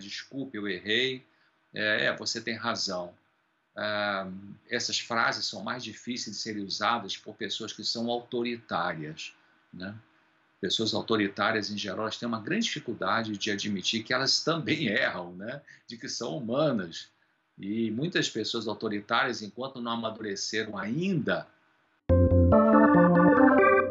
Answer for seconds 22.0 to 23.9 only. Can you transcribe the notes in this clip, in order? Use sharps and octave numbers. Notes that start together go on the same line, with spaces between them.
F2 C5
F2 C5
A3 D5
D4 C5
F3 C5
D4
B4
C4 C5
D5
G4
C5